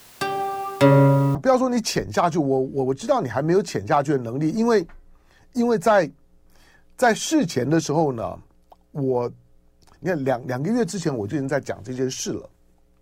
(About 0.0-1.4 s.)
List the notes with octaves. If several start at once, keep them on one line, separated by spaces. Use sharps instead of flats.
G4
C#3